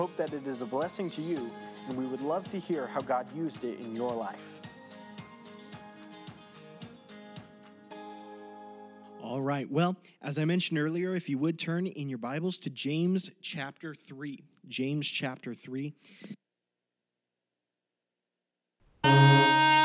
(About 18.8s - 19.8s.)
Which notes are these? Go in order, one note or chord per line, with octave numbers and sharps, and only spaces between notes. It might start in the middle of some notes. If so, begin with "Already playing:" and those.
C#3 D#4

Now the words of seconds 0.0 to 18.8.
hope that it is a blessing to you, and we would love to hear how God used it in your life. All right. Well, as I mentioned earlier, if you would turn in your Bibles to James chapter 3. James chapter 3.